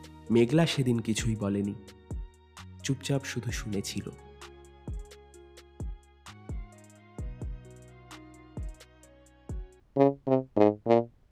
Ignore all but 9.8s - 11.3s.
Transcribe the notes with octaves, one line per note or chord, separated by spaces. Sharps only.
C#3
C3
G#2
A#2